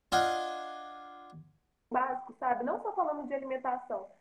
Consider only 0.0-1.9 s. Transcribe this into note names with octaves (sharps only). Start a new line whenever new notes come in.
D4 F4 D#5 F5 F#5 G#5